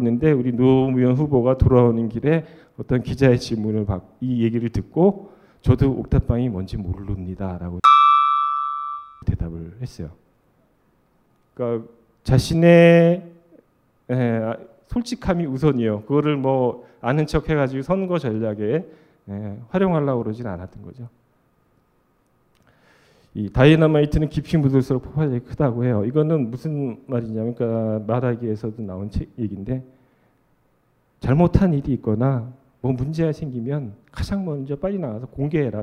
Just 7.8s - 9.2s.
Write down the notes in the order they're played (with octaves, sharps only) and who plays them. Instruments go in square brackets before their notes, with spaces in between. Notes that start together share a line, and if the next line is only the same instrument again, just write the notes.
[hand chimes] D6 E6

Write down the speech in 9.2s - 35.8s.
대답을 했어요. 그러니까 자신의 에, 솔직함이 우선이요. 그거를 뭐 아는 척 해가지고 선거 전략에 에, 활용하려고 그러진 않았던 거죠. 이 다이너마이트는 깊이 묻을수록 폭발력이 크다고 해요. 이거는 무슨 말이냐면, 그러니까 말하기에서도 나온 책 얘기인데 잘못한 일이 있거나 뭐 문제가 생기면 가장 먼저 빨리 나가서 공개해라,